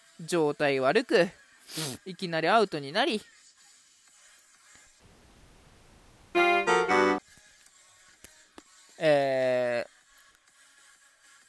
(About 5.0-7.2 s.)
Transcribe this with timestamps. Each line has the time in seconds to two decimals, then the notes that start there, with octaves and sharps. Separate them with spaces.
6.36 G3 F4
6.67 F3 F#4 A4 A#4
6.89 G2 B3 D4 F#4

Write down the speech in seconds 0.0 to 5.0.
状態悪く、いきなりアウトになり、